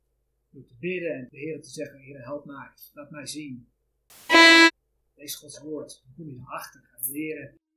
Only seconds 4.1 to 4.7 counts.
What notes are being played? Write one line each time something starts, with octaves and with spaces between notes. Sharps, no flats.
E4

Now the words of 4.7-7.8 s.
Lees Gods woord, dan kom je erachter, ga leren.